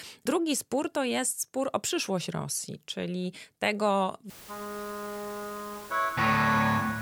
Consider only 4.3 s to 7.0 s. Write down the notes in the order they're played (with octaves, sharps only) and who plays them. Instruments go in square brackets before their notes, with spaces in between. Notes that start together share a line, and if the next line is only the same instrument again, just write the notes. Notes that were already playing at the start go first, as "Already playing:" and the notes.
[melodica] G#3
E4 B4 C#5
[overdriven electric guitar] D2 A2 [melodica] B4 C#5 D5